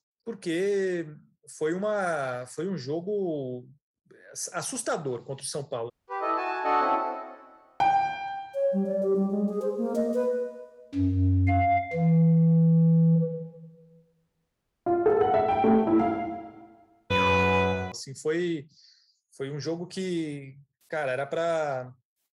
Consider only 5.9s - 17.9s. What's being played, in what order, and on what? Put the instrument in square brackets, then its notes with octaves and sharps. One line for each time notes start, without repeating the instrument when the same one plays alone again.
[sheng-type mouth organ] G4 B4
E4 A4 D#5
F#4 G#5 A5
D4 F#4 A4 D#5 F#5
C4 C#4 E4 A4
[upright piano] G5
[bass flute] C#5
G3
D5
G4
G3
G#3
G#4
C5
A#3
D#5
B4
[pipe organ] F#2
F5
E3
[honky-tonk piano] F4
A4
F#5
E5
G5
A3
E4
F5
[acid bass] F#2 [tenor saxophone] B4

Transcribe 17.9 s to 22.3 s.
Assim, foi, foi um jogo que, cara, era para.